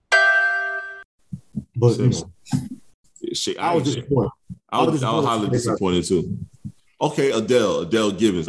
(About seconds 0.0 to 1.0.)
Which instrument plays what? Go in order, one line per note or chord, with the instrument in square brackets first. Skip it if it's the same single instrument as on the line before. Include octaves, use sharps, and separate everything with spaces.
[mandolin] G4 E5 F5 G6